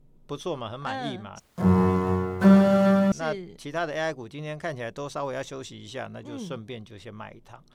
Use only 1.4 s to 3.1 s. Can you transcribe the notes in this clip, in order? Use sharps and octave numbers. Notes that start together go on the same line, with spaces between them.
F#2
G3